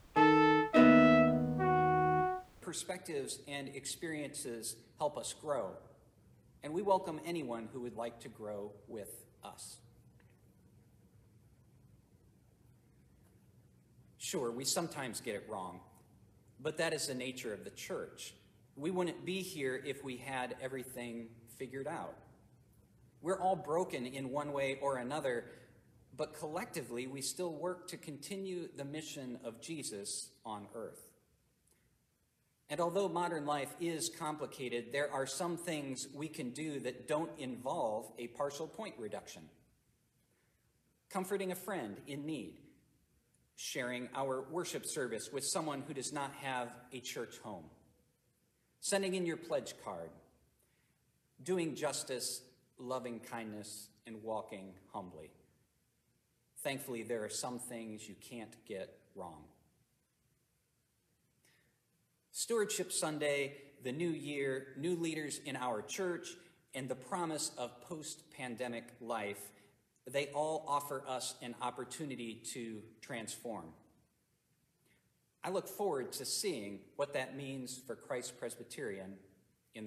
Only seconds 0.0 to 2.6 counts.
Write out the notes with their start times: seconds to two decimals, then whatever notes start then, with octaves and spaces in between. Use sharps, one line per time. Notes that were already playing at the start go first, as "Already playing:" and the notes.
0.16 D#3 A4
0.74 D#2 B3 D#4 E5
1.59 F#4